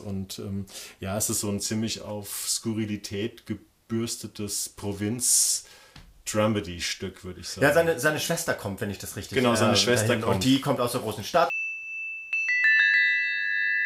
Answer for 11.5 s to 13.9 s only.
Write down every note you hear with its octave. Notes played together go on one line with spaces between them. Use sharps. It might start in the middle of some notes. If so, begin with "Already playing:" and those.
Already playing: E7
E7
B6
A6
G#6
B6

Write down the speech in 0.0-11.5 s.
und ähm, ja, es ist so ein ziemlich auf Skurrilität gebürstetes Provinz Dramedy-Stück, würde ich sagen. Ja, seine, seine Schwester kommt, wenn ich das richtig Genau, seine Schwester dahin. kommt. Und die kommt aus der großen Stadt